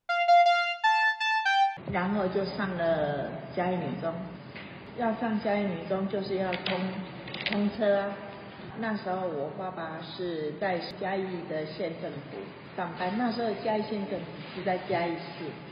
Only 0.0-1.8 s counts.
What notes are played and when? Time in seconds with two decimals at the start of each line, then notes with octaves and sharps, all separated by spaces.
0.09 F5
0.28 F5
0.46 F5
0.84 A5
1.20 A5
1.45 G5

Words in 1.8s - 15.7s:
然后就上了嘉义女中，要上嘉义女中就是要通通车啊。那时候我爸爸是在嘉义的县政府上班，那时候嘉义县政府是在嘉义市，